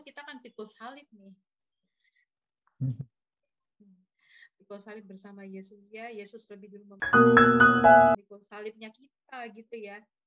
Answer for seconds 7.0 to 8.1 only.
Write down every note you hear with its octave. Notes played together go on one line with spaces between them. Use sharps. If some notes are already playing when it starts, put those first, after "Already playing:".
G#6
B2 A#3 D#6 F#6
E6 G#6
D#6 F#6
E5 G#5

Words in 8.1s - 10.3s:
memikul salibnya kita gitu ya.